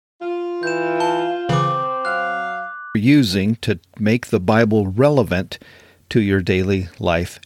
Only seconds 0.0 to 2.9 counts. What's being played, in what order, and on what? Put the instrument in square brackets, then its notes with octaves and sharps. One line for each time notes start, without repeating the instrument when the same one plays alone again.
[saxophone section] F4
[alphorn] E3 [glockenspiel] G6 E7
[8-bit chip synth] A5 [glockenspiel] G7
[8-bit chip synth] C#3 E3 [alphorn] C4 [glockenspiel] D6 F#7
[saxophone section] F#3 F5 [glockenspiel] F#6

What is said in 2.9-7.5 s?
using to make the Bible relevant to your daily life